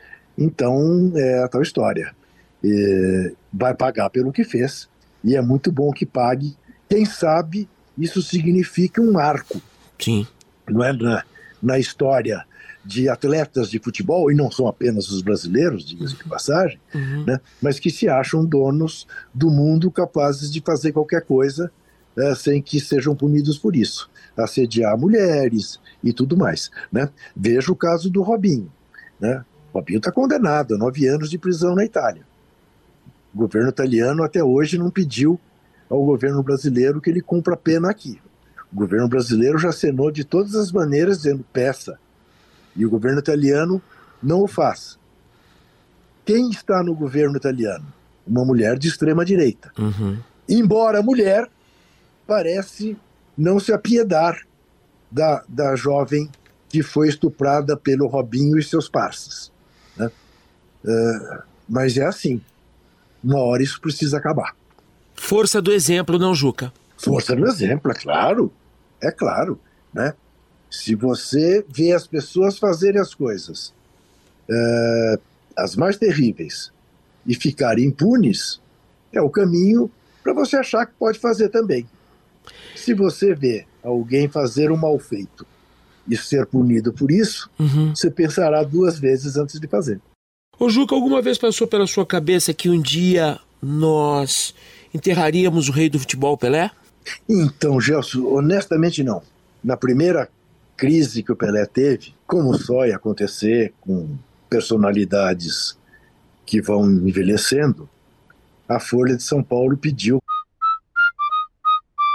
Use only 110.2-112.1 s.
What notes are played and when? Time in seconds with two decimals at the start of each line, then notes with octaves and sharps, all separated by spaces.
110.29 D#6
110.62 E6
110.96 F6
111.19 D6
111.31 D#6
111.65 D#6
111.98 D6